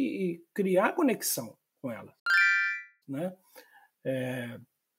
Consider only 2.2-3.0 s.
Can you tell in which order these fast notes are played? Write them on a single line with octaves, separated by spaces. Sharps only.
F6 G6 A6 D7 B6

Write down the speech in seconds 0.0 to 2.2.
e criar conexão com elas.